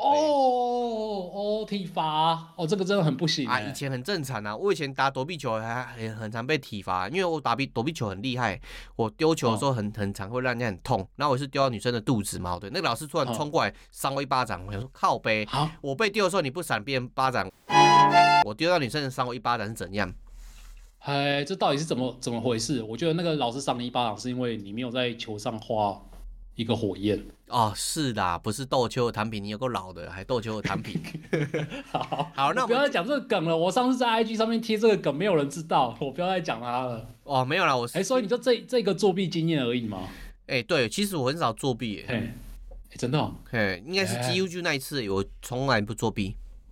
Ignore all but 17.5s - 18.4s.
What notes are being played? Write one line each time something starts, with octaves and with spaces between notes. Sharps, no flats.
D3 G#3 D4 F4 G#5 B5
F5 A5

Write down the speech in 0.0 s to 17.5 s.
哦哦，体罚哦，这个真的很不行啊。以前很正常啊，我以前打躲避球还很很常被体罚，因为我打避躲避球很厉害，我丢球的时候很很常会让人家很痛。然后我是丢到女生的肚子嘛，对，那个老师突然冲过来扇我一巴掌，我想说靠背。好，我被丢的时候你不闪变巴掌。